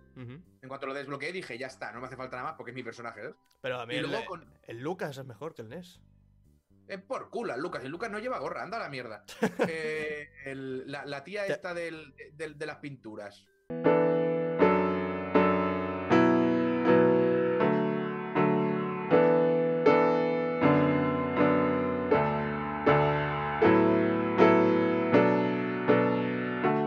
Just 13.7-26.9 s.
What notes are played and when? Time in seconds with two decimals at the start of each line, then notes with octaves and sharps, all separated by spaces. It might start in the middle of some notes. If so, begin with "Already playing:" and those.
Already playing: E3 B3
13.84 E3 B3 D4 A4
14.59 F#2 F#3 D4 A4
15.34 F#2 F#3 D4 A4
16.10 B2 F#3 B3 E4
16.85 B2 F#3 B3 E4
17.60 D3 F#3 A3
18.35 D3 F#3 A3
19.11 E3 B3 D4 A4
19.86 E3 B3 D4 A4
20.61 F#2 D3 B3 D4
21.36 F#2 D3 B3 D4
22.11 D2 D3 A3 D4 A4
22.86 D2 D3 A3 D4 A4
23.62 A2 F#3 B3 E4 A4
24.37 A2 F#3 B3 E4 A4
25.12 B2 F#3 D4 A4
25.88 B2 F#3 D4 A4
26.63 D3 A3 F#4